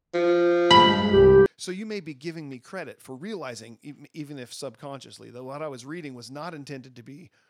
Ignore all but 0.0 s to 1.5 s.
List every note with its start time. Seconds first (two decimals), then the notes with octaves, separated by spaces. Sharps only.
0.14 F3
0.71 G2 G#3 B5
1.12 C2 G4